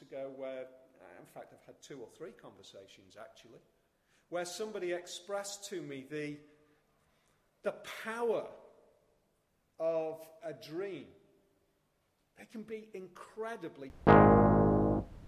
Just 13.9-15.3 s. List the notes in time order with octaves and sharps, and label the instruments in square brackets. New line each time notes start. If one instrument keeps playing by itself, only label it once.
[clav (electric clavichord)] G#1 A#2 D#3 G#3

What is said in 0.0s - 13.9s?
ago where, uh, in fact, I've had two or three conversations actually, where somebody expressed to me the, the power of a dream they can be incredibly